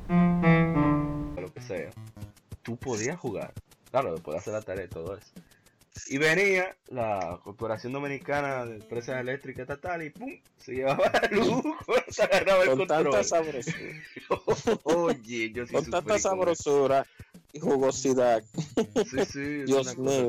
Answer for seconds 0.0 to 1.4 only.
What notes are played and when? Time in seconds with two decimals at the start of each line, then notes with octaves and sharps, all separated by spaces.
0.09 F3
0.43 E3
0.75 D3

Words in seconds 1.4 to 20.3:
o lo que sea, tú podías jugar. Claro, de hacer la tarea y todo eso. Y venía la Corporación Dominicana de Empresas Eléctricas Estatal y ¡pum! Se llevaba la luz se agarraba el Con tanta sabrosura. Oye, yo sí Con tanta sabrosura y jugosidad. Sí, sí, Dios es una mío.